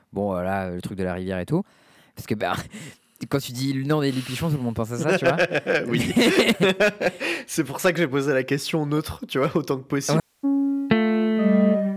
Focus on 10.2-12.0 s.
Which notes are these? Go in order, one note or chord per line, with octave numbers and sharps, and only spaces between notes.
C#4
A3 F4
G3 D#5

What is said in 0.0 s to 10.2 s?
bon, voilà, le truc de la rivière et tout. Parce que, bah, quand tu dis le nom d'Élie Pichon, tout le monde pense à ça, tu vois. oui. c'est pour ça que j'ai posé la question neutre, tu vois, autant que possible.